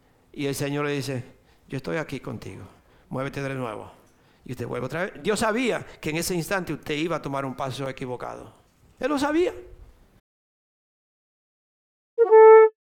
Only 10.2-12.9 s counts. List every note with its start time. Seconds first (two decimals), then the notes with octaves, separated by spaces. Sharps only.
12.18 A#4
12.24 F#4
12.29 A4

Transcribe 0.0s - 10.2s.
y el Señor le dice, yo estoy aquí contigo, muévete de nuevo y usted vuelve otra vez. Dios sabía que en ese instante usted iba a tomar un paso equivocado. Él lo sabía.